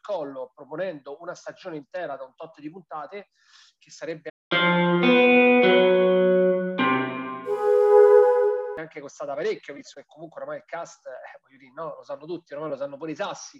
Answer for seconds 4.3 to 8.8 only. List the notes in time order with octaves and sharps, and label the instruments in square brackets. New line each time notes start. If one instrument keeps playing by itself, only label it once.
[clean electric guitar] F3
B3
F#3
C3
[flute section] G#4 B4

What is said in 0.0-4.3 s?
collo proponendo una stagione intera da un tot di puntate, che sarebbe